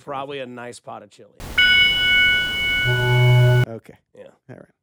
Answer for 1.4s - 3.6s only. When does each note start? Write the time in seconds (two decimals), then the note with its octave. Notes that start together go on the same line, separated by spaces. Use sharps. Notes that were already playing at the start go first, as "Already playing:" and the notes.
1.58 F#6 C#7 F#7
2.83 B2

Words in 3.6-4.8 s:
Okay. Yeah. All right.